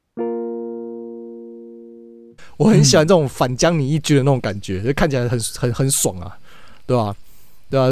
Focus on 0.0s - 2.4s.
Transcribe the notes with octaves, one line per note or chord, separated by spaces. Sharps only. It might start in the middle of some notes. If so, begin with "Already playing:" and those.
A#3 F4 A#4